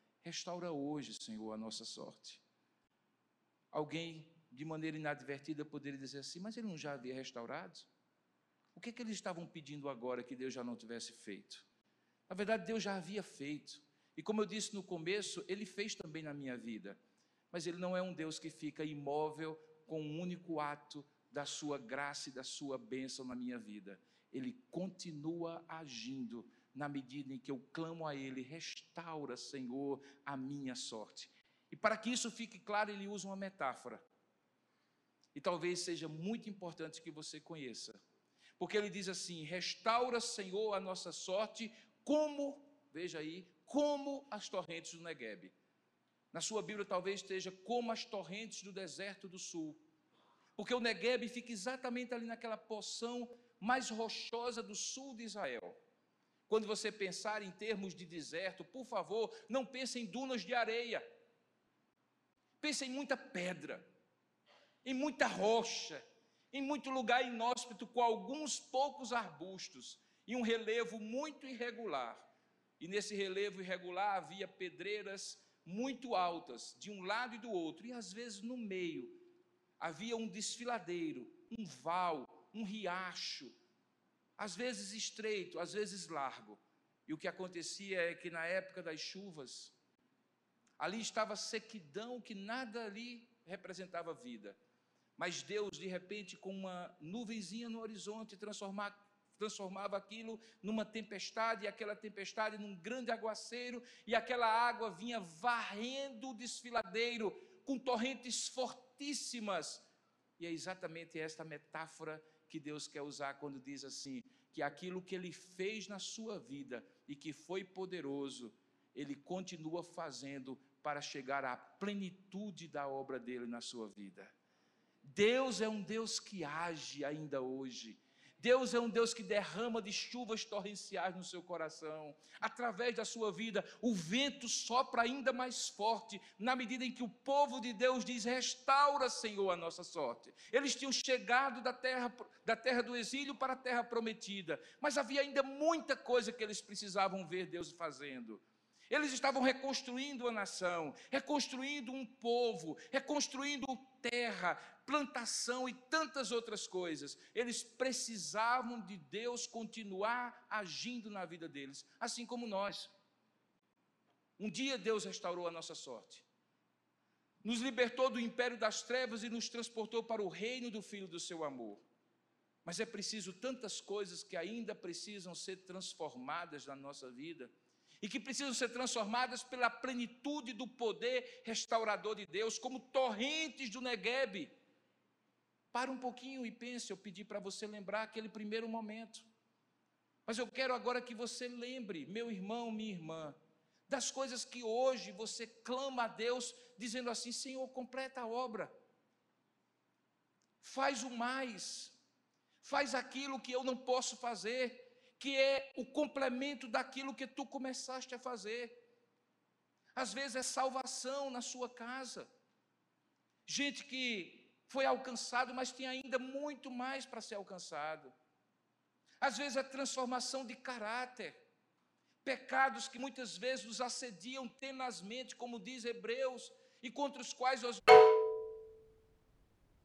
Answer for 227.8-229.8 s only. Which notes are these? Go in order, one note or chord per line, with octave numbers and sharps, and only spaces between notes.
A4 B4 D#5 F#5 A#5 B5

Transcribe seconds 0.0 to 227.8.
Restaura hoje, Senhor, a nossa sorte. Alguém de maneira inadvertida, poderia dizer assim: mas ele não já havia restaurado? O que, é que eles estavam pedindo agora que Deus já não tivesse feito? Na verdade, Deus já havia feito. E como eu disse no começo, ele fez também na minha vida. Mas ele não é um Deus que fica imóvel com um único ato da sua graça e da sua bênção na minha vida. Ele continua agindo na medida em que eu clamo a Ele, restaura, Senhor, a minha sorte. E para que isso fique claro, ele usa uma metáfora e talvez seja muito importante que você conheça. Porque ele diz assim: restaura, Senhor, a nossa sorte, como, veja aí, como as torrentes do Negueb. Na sua Bíblia talvez esteja como as torrentes do deserto do sul. Porque o Negueb fica exatamente ali naquela porção mais rochosa do sul de Israel. Quando você pensar em termos de deserto, por favor, não pense em dunas de areia. Pense em muita pedra em muita rocha, em muito lugar inóspito, com alguns poucos arbustos. e um relevo muito irregular. E nesse relevo irregular havia pedreiras muito altas, de um lado e do outro, e às vezes no meio havia um desfiladeiro, um val, um riacho, às vezes estreito, às vezes largo. E o que acontecia é que na época das chuvas, ali estava sequidão, que nada ali representava vida. Mas Deus, de repente, com uma nuvenzinha no horizonte, transformar transformava aquilo numa tempestade, e aquela tempestade num grande aguaceiro, e aquela água vinha varrendo o desfiladeiro com torrentes fortíssimas. E é exatamente esta metáfora que Deus quer usar quando diz assim: que aquilo que Ele fez na sua vida e que foi poderoso, Ele continua fazendo para chegar à plenitude da obra dele na sua vida. Deus é um Deus que age ainda hoje. Deus é um Deus que derrama de chuvas torrenciais no seu coração. Através da sua vida, o vento sopra ainda mais forte, na medida em que o povo de Deus diz: Restaura, Senhor, a nossa sorte. Eles tinham chegado da terra, da terra do exílio para a terra prometida, mas havia ainda muita coisa que eles precisavam ver Deus fazendo. Eles estavam reconstruindo a nação, reconstruindo um povo, reconstruindo terra, plantação e tantas outras coisas. Eles precisavam de Deus continuar agindo na vida deles, assim como nós. Um dia Deus restaurou a nossa sorte, nos libertou do império das trevas e nos transportou para o reino do Filho do seu amor. Mas é preciso tantas coisas que ainda precisam ser transformadas na nossa vida e que precisam ser transformadas pela plenitude do poder restaurador de Deus, como torrentes do Negueb. Para um pouquinho e pense, eu pedi para você lembrar aquele primeiro momento. Mas eu quero agora que você lembre, meu irmão, minha irmã, das coisas que hoje você clama a Deus, dizendo assim: Senhor, completa a obra, faz o mais, faz aquilo que eu não posso fazer que é o complemento daquilo que tu começaste a fazer. Às vezes é salvação na sua casa. Gente que foi alcançado, mas tem ainda muito mais para ser alcançado. Às vezes é transformação de caráter. Pecados que muitas vezes nos assediam tenazmente, como diz Hebreus, e contra os quais nós